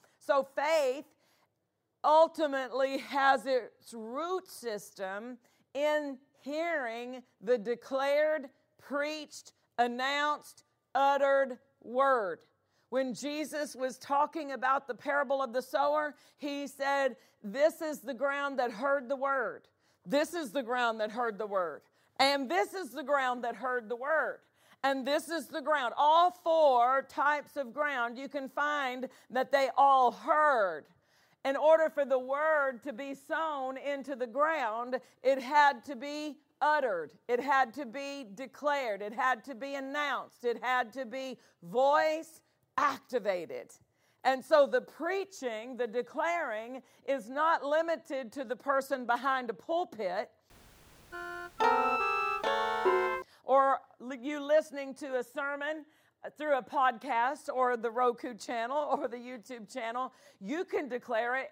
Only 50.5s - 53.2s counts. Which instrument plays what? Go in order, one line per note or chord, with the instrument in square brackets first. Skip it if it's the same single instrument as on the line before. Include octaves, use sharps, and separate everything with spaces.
[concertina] F4 F#6
[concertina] B3 C4 [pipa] A4 A#4 [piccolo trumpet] E6
[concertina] G4 G#4
[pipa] A3 C#5 [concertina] A#4 F#5
[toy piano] F#4 B5 C6 [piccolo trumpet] C5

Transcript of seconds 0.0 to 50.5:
So faith ultimately has its root system in hearing the declared preached, announced, uttered word. When Jesus was talking about the parable of the sower, he said, This is the ground that heard the word. This is the ground that heard the word. And this is the ground that heard the word. And this is the ground. All four types of ground, you can find that they all heard. In order for the word to be sown into the ground, it had to be uttered, it had to be declared, it had to be announced, it had to be voice activated. And so the preaching, the declaring, is not limited to the person behind a pulpit